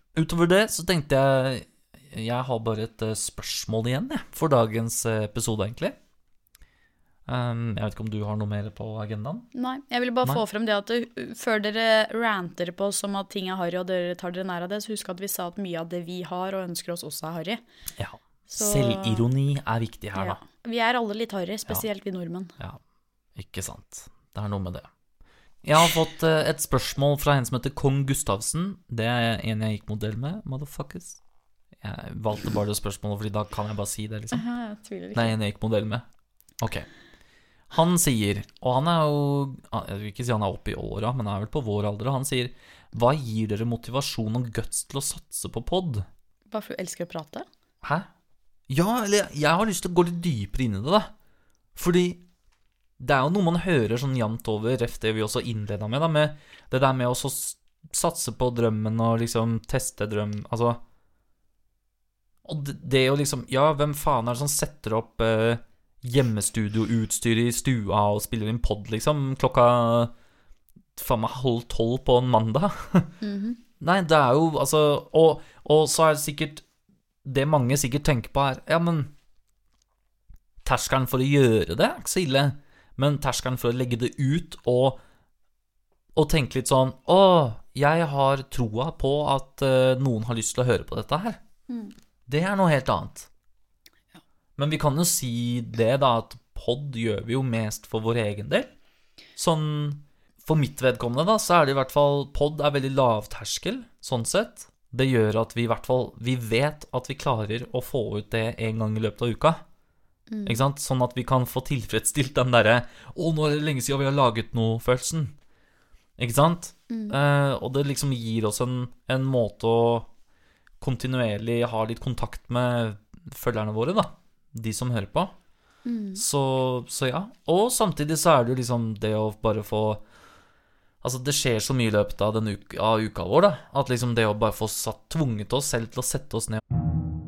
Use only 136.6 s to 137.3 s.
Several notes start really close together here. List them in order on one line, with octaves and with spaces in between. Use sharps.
A#2 D#3 E2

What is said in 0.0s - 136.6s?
utover det så tenkte jeg Jeg har bare et eh, spørsmål igjen, jeg, for dagens eh, episode, egentlig. Um, jeg vet ikke om du har noe mer på agendaen? Nei, jeg ville bare Nei. få frem det at det, før dere ranter på oss om at ting er harry, og dere tar dere nær av det, så husk at vi sa at mye av det vi har og ønsker oss, også er harry. Ja. Så- Selvironi er viktig her, Ja. da. Vi er alle litt harry, spesielt vi nordmenn. Ja, ikke sant. Det er noe med det. Jeg har fått eh, et spørsmål fra en som heter Kong Gustavsen. Det er en jeg gikk modell med. Motherfuckers. Jeg valgte bare det spørsmålet, Fordi da kan jeg bare si det, liksom. Ja, jeg tviler Det er en jeg gikk modell med. Ok. Han sier, og han er jo Jeg vil ikke si han er oppe i åra, men han er vel på vår alder. og Han sier Hva gir dere motivasjon og guts til å satse på pod? Bare for du elsker å prate? Hæ? Ja, eller jeg har lyst til å gå litt dypere inn i det, da. Fordi det er jo noe man hører sånn jevnt over, ref det vi også innleda med, da, med det der med å satse på drømmen og liksom teste drøm Altså Og det, det å liksom Ja, hvem faen er det som setter opp eh, hjemmestudioutstyr i stua og spiller inn pod, liksom, klokka faen meg halv tolv på en mandag? Nei, det er jo altså Og, og så er det sikkert Det mange sikkert tenker på, er Ja, men Terskelen for å gjøre det er ikke så ille, men terskelen for å legge det ut og, og tenke litt sånn Å, jeg har troa på at uh, noen har lyst til å høre på dette her. Det er noe helt annet. Men vi kan jo si det, da, at pod gjør vi jo mest for vår egen del. Sånn For mitt vedkommende, da, så er det i hvert fall Pod er veldig lavterskel, sånn sett. Det gjør at vi i hvert fall Vi vet at vi klarer å få ut det en gang i løpet av uka. Ikke sant? Sånn at vi kan få tilfredsstilt den derre 'Å, nå er det lenge siden vi har laget noe'-følelsen. Ikke sant? Eh, og det liksom gir oss en, en måte å kontinuerlig ha litt kontakt med følgerne våre, da. De som hører på. Så, så ja. Og samtidig så er det jo liksom det å bare få Altså, det skjer så mye i løpet av, den uka, av uka vår, da. At liksom det å bare få satt, tvunget oss selv til å sette oss ned